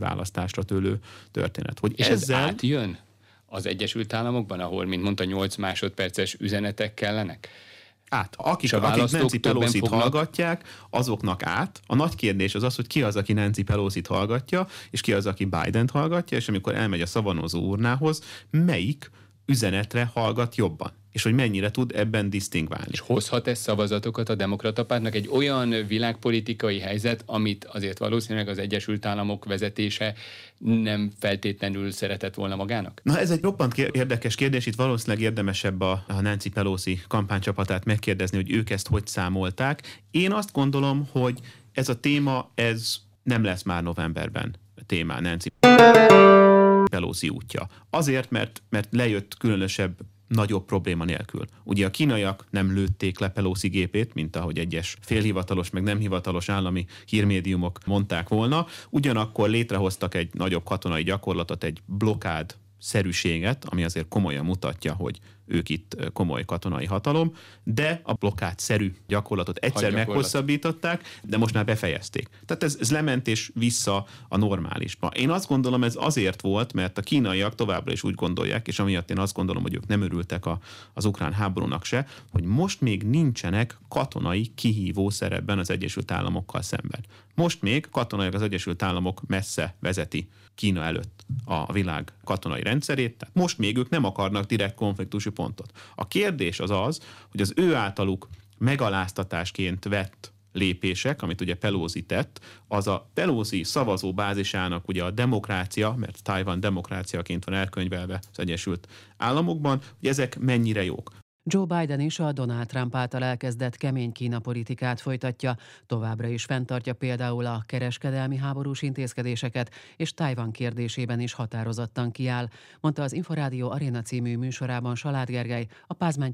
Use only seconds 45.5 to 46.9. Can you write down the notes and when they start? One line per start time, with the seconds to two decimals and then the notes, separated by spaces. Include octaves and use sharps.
45.63 B3
45.78 A#3
45.94 A3
46.10 G3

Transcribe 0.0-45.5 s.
választásra tőlő történet. Hogy és ezzel... ez átjön az Egyesült Államokban, ahol, mint mondta, 8 másodperces üzenetek kellenek? át. Akik, a akik Nancy pelosi fognak... hallgatják, azoknak át. A nagy kérdés az az, hogy ki az, aki Nancy pelosi hallgatja, és ki az, aki Biden-t hallgatja, és amikor elmegy a szavanozó urnához, melyik üzenetre hallgat jobban és hogy mennyire tud ebben disztingválni. És hozhat ez szavazatokat a demokrata pártnak egy olyan világpolitikai helyzet, amit azért valószínűleg az Egyesült Államok vezetése nem feltétlenül szeretett volna magának? Na ez egy roppant érdekes kérdés, itt valószínűleg érdemesebb a, a Nancy Pelosi kampánycsapatát megkérdezni, hogy ők ezt hogy számolták. Én azt gondolom, hogy ez a téma, ez nem lesz már novemberben témá Nancy